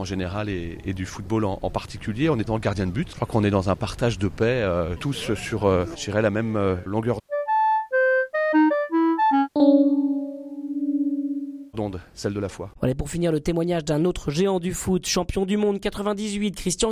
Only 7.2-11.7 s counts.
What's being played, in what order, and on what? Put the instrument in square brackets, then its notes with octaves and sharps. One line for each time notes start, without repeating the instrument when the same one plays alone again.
[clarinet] D5
A5
C5
D#5
D#4
D5
E4
A5
C#4
[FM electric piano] C#4 D4